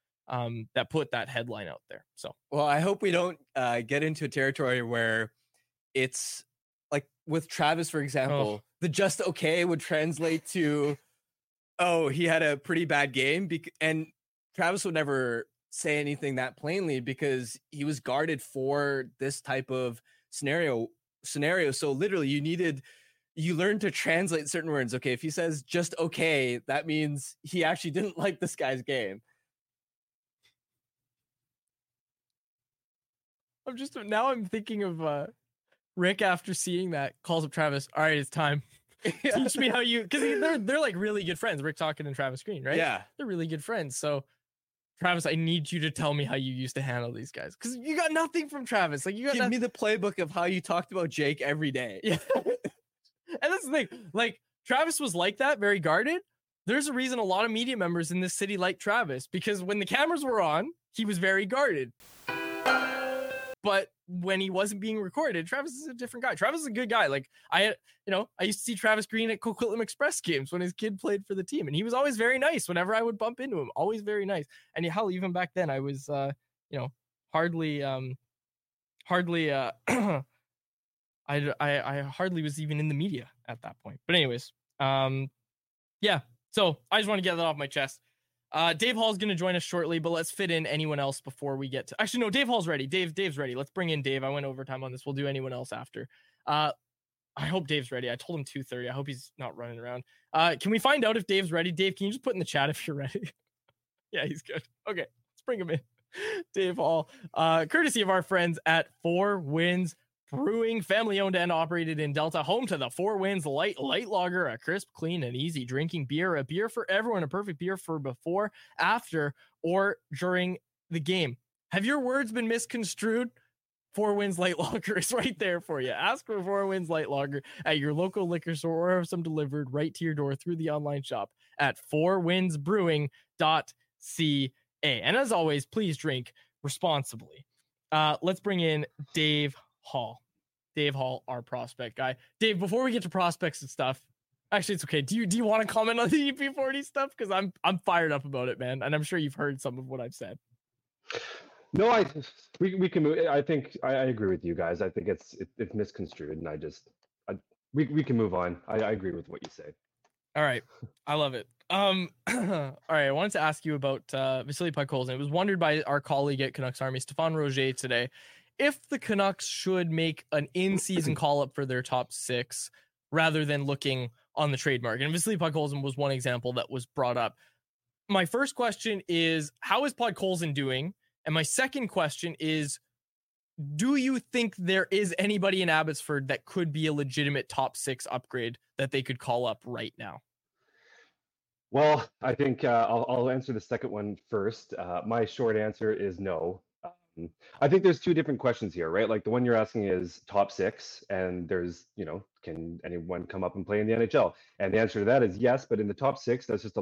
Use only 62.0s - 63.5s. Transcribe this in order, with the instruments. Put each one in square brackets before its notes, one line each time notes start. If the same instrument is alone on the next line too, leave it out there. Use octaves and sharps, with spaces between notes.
[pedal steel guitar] E4 G4 B4
[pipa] C4 G5 [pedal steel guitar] G#4 F6
[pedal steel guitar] C5 C#5
C5